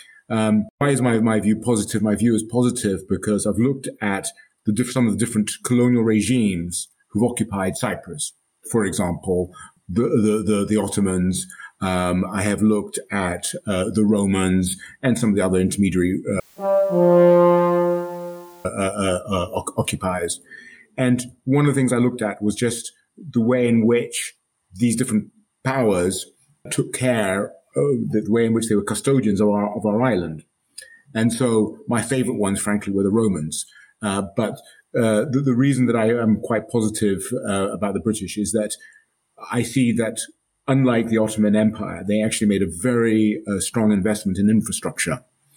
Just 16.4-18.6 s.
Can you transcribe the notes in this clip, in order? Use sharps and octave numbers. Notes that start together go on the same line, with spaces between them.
G3
F3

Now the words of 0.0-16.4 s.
Um, why is my, my view positive? My view is positive because I've looked at the some of the different colonial regimes who've occupied Cyprus. For example, the, the, the, the Ottomans. Um, I have looked at uh, the Romans and some of the other intermediary uh,